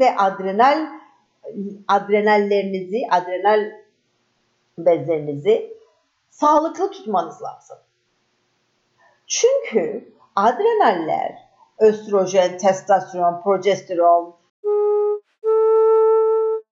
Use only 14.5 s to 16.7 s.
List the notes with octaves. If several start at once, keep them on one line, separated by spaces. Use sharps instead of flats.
G#4
A4